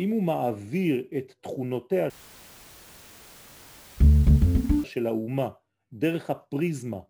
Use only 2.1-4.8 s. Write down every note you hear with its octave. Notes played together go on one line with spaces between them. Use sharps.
D2
D2
F2
B3
D4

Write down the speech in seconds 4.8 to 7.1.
של האומה דרך הפריזמה